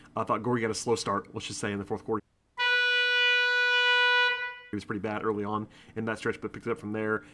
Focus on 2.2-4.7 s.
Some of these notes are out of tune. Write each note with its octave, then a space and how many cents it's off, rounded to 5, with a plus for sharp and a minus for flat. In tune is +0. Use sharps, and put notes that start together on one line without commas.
B4 -10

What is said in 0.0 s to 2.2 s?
I thought Gorgui got a slow start, let's just say, in the fourth quarter.